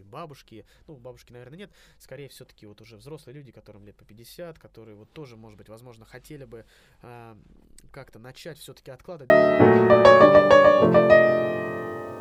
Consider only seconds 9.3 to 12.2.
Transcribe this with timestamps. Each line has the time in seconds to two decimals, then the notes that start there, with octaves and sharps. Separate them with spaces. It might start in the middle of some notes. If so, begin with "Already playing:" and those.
Already playing: D3 F#3 A3 D#5 E5
9.60 A#2 F#3 A3
9.90 D5
10.05 C#5
10.21 D3 G3 D5
10.35 D5
10.51 C#5
10.64 D5
10.80 C3 F3 A3
10.94 D5
11.10 D#5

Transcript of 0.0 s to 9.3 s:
и бабушки, ну, бабушки, наверное, нет, скорее все-таки вот уже взрослые люди, которым лет по 50, которые вот тоже, может быть, возможно, хотели бы а, как-то начать все-таки откладывать,